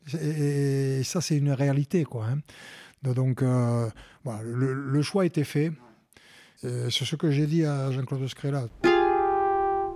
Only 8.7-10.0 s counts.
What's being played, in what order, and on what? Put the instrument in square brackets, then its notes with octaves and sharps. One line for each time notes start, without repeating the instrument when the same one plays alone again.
[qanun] F4 G#4 F5 [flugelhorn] G4